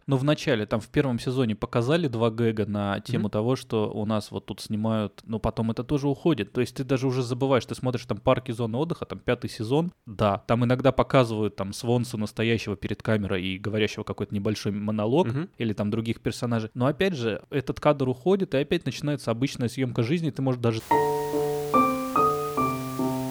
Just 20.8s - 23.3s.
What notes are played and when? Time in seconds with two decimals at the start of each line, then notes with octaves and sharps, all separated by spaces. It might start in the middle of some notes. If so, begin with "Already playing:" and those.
20.91 D3 A#5
21.33 D3
21.74 C4 D6
22.16 D3 D#6
22.57 C3 D6
22.99 C3